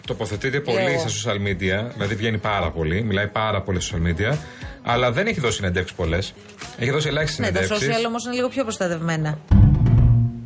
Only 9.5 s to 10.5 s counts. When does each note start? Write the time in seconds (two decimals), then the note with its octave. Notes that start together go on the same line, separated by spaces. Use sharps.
9.51 G2
9.63 D3
9.74 A#2
9.86 A#2
9.98 A#2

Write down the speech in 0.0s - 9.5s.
Τοποθετείται πολύ Λέω. στα social media, δηλαδή βγαίνει πάρα πολύ, μιλάει πάρα πολύ στα social media, αλλά δεν έχει δώσει συνεντεύξεις πολλές. Έχει δώσει ελάχιστες Ναι, τα συνεντεύξεις. social όμως είναι λίγο πιο προστατευμένα.